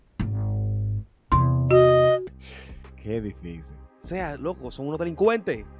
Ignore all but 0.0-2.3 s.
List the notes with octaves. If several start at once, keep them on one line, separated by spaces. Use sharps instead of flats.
G#1 G#2
E2 C3 C6
F#4 D#5